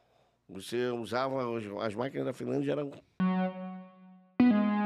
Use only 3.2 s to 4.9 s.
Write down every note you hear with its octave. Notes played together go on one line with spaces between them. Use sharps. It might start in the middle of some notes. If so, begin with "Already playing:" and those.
Already playing: F#3
B3
G#3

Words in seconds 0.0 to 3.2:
Você usava. As, as máquinas da Finlândia eram.